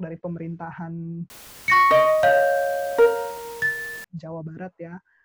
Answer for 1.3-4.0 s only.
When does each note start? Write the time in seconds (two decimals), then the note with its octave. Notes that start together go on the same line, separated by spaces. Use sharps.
1.68 C#6 A#6 C#7
1.91 D#5
2.23 C#5 F5 G6
2.98 A#4
3.62 A6